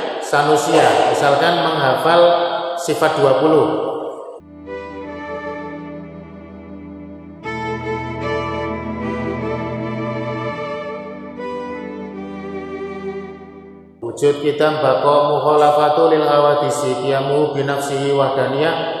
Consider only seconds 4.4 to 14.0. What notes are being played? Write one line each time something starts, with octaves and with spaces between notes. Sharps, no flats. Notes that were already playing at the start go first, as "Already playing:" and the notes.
Already playing: E2 E3 G3 D4
G4 B4
A4 D5
E2 B2 A3 E4 A4
A4
A4 D5
G4 B4
A4 D5
A4 D5
E2 E3 G3 B3 D4
G4 B4
A4
G4